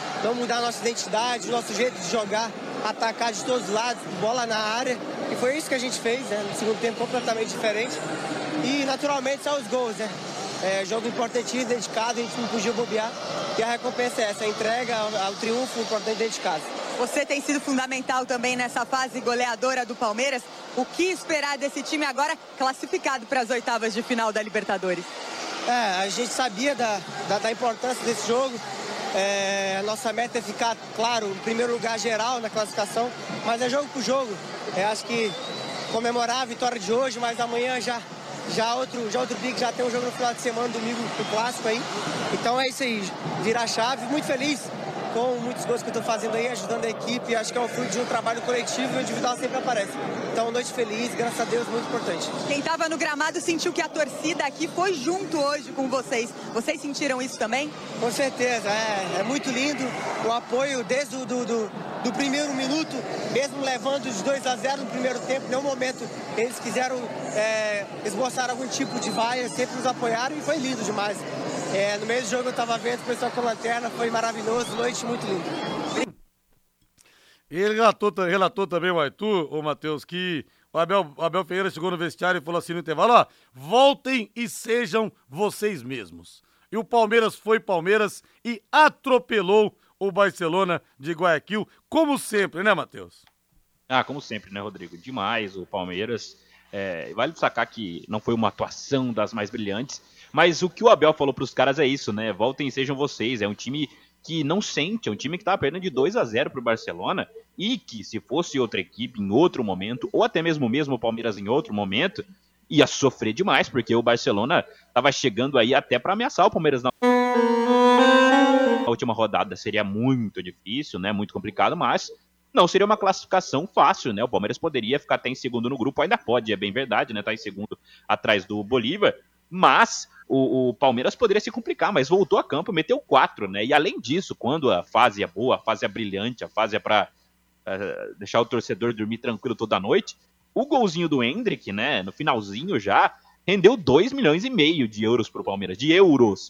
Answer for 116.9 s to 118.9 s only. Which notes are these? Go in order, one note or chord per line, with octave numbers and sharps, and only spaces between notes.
B3
A#3
B3
C4
C#4
C4
A#3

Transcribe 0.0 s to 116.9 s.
Não mudar nossa identidade, nosso jeito de jogar, atacar de todos os lados, bola na área. E foi isso que a gente fez, né? No segundo tempo completamente diferente. E naturalmente são os gols, né? É, jogo importantíssimo dentro de casa, a gente não podia bobear. E a recompensa é essa, a entrega ao triunfo importante dentro de casa. Você tem sido fundamental também nessa fase goleadora do Palmeiras. O que esperar desse time agora classificado para as oitavas de final da Libertadores? É, a gente sabia da, da, da importância desse jogo. É, a nossa meta é ficar, claro, em primeiro lugar geral na classificação, mas é jogo por jogo. É, acho que comemorar a vitória de hoje, mas amanhã já já outro, já outro pique, já tem um jogo no final de semana, domingo, o clássico aí. Então é isso aí, virar chave, muito feliz com muitos gols que eu estou fazendo aí, ajudando a equipe. Acho que é um fruto de um trabalho coletivo e o individual sempre aparece. Então, noite feliz, graças a Deus, muito importante. Quem estava no gramado sentiu que a torcida aqui foi junto hoje com vocês. Vocês sentiram isso também? Com certeza, é, é muito lindo o apoio desde o do, do, do primeiro minuto, mesmo levando os 2 a 0 no primeiro tempo, em nenhum momento eles quiseram é, esboçar algum tipo de vaia, sempre nos apoiaram e foi lindo demais. É, no meio do jogo eu estava vendo o pessoal com a lanterna, foi maravilhoso, noite muito linda. Ele relatou, relatou também o Arthur, o Matheus, que o Abel, o Abel Ferreira chegou no vestiário e falou assim no intervalo: ó, voltem e sejam vocês mesmos. E o Palmeiras foi Palmeiras e atropelou o Barcelona de Guayaquil, como sempre, né, Matheus? Ah, como sempre, né, Rodrigo? Demais o Palmeiras. É, vale destacar que não foi uma atuação das mais brilhantes, mas o que o Abel falou para os caras é isso, né? Voltem e sejam vocês. É um time que não sente, é um time que tá perdendo de 2 a 0 pro Barcelona e que se fosse outra equipe em outro momento, ou até mesmo mesmo o Palmeiras em outro momento, ia sofrer demais, porque o Barcelona estava chegando aí até para ameaçar o Palmeiras na